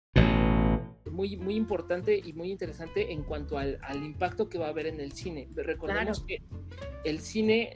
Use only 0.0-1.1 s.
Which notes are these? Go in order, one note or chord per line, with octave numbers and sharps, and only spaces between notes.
A1 B2